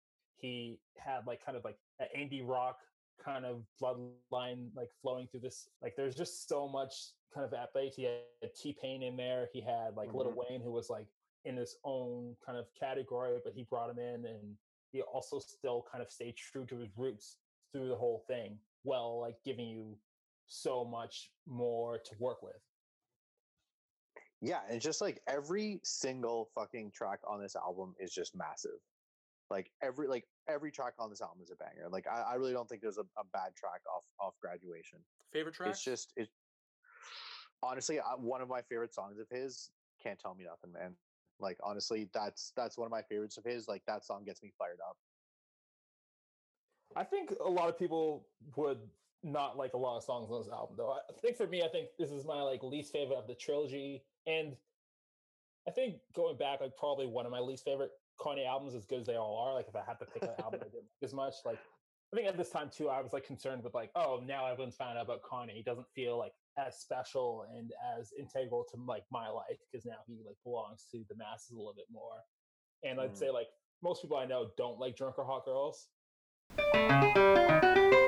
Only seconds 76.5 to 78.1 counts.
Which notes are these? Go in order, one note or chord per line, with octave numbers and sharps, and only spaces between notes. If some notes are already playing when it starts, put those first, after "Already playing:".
D5
A3
C#3
G#4
G3
F4
D#3
F#4
G4
C5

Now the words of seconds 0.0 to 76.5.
He had like kind of like an indie rock kind of bloodline like flowing through this. Like there's just so much kind of at base. He had T Pain in there. He had like mm-hmm. Lil Wayne who was like in his own kind of category, but he brought him in and he also still kind of stayed true to his roots through the whole thing while like giving you so much more to work with. Yeah, and just like every single fucking track on this album is just massive. Like every like every track on this album is a banger. Like I, I really don't think there's a, a, bad track off off graduation. Favorite track? It's just it. Honestly, I, one of my favorite songs of his. Can't tell me nothing, man. Like honestly, that's that's one of my favorites of his. Like that song gets me fired up. I think a lot of people would not like a lot of songs on this album, though. I think for me, I think this is my like least favorite of the trilogy, and I think going back, like probably one of my least favorite Kanye albums as good as they all are. Like if I had to pick an album I didn't like as much, like I think at this time too, I was like concerned with like, oh, now everyone's found out about Kanye. He doesn't feel like as special and as integral to like my life because now he like belongs to the masses a little bit more. And I'd mm. say like most people I know don't like drunk or hot girls.